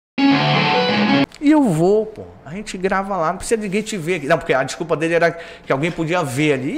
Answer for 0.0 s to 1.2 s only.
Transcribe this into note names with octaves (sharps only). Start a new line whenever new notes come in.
C#4
D2
F#3 A4
B4
A#2 G#3
C#3 C#4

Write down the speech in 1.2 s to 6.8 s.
E eu vou, pô. A gente grava lá, não precisa de ninguém te ver. aqui. Não, porque a desculpa dele era que alguém podia ver ali.